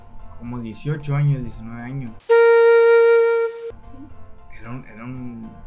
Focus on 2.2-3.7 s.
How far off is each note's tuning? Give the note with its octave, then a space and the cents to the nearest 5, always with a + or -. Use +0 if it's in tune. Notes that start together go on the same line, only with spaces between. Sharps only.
A#4 -10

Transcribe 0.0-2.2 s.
como 18 años, 19 años.